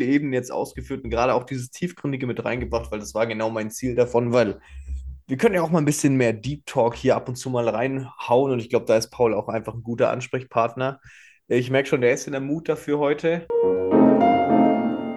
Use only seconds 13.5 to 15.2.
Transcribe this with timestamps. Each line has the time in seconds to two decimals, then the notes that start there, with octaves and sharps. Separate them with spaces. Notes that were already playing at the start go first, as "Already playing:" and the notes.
Already playing: A#4
13.63 F#2
13.91 C#3 A3 C4 D#4
14.20 F#2 F5
14.48 C#3 A3 C4 D#4
14.77 A#2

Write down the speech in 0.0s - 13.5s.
Ebenen jetzt ausgeführt und gerade auch dieses Tiefgründige mit reingebracht, weil das war genau mein Ziel davon, weil wir können ja auch mal ein bisschen mehr Deep Talk hier ab und zu mal reinhauen und ich glaube, da ist Paul auch einfach ein guter Ansprechpartner. Ich merke schon, der ist in der Mut dafür heute,